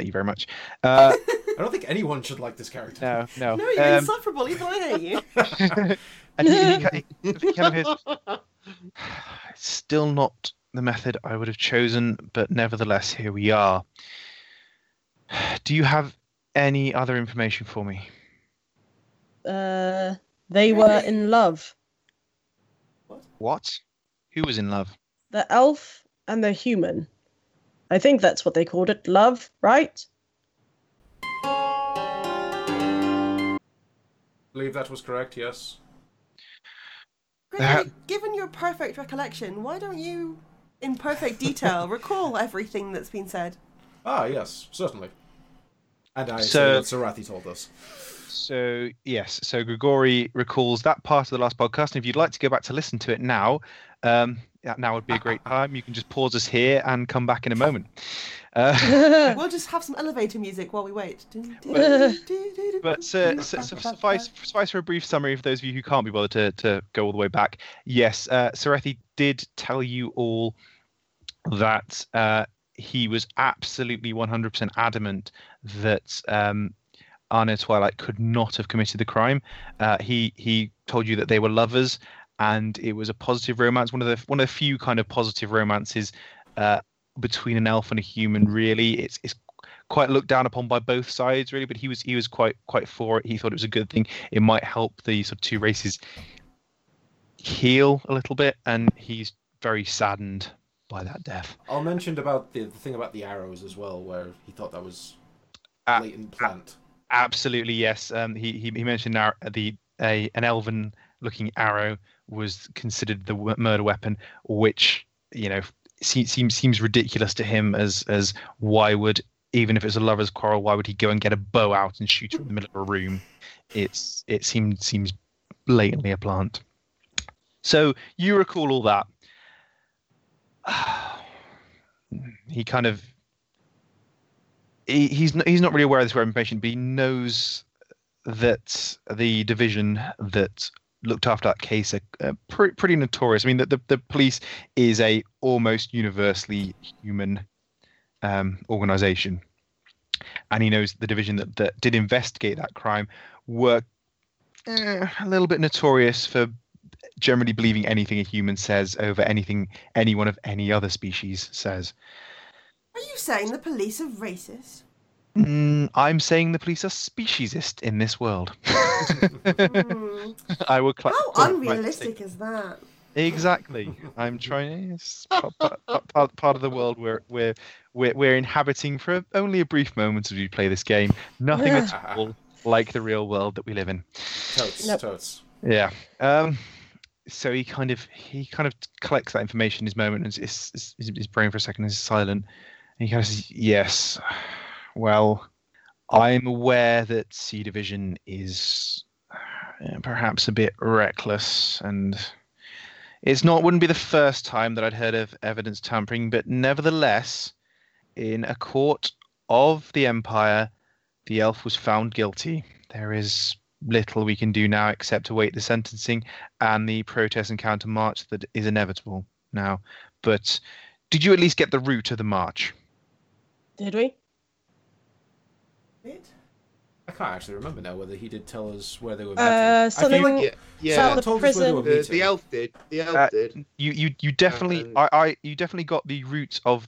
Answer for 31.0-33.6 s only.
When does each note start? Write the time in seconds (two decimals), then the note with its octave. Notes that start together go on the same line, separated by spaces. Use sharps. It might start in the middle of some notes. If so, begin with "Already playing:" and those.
31.23 C6
31.43 C#4
31.95 G3
32.24 F4
32.52 G4
32.67 G2
32.80 G3
33.02 F4
33.38 C6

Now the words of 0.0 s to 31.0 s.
you very much. Uh, I don't think anyone should like this character. no, no. No, you're Um, insufferable. Even I hate you. and he, he, he, he kind of hears, still not the method I would have chosen, but nevertheless, here we are. Do you have any other information for me? Uh, they were in love. What? Who was in love? The elf and the human. I think that's what they called it. Love, right?